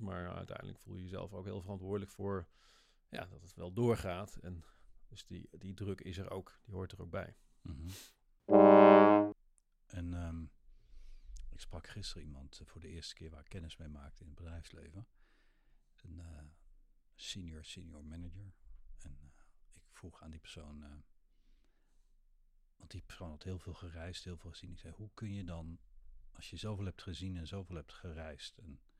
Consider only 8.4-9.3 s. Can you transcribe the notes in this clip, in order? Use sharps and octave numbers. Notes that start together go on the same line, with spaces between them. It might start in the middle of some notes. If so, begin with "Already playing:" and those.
G#2 G3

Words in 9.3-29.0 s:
En ehm, ik sprak gisteren iemand eh, voor de eerste keer waar ik kennis mee maakte in het bedrijfsleven. Een eh, senior, senior manager. En eh, vroeg aan die persoon, eh, want die persoon had heel veel gereisd, heel veel gezien. Ik zei, hoe kun je dan, als je zoveel hebt gezien en zoveel hebt gereisd, en